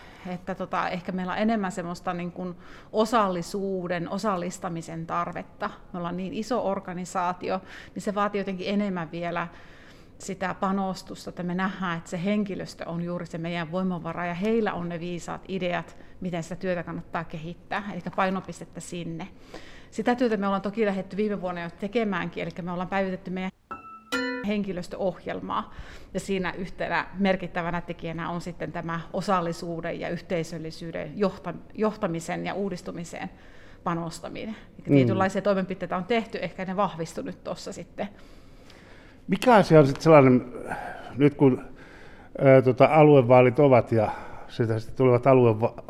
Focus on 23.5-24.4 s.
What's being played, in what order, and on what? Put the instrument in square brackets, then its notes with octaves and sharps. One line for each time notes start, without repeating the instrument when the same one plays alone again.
[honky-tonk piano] E6
[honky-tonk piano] C4 A6 [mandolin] B4 F6